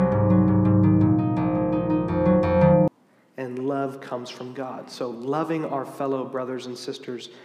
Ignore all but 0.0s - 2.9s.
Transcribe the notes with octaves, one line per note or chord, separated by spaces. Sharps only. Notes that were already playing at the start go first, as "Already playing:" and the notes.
Already playing: C2 F#3 C4
G#2
F#3
G#2
G#2
D#3
A#2
D#4
A#1
G#3
D#4
D#4
F2
F#3
F2
D#3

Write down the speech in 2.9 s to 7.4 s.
and love comes from God. So, loving our fellow brothers and sisters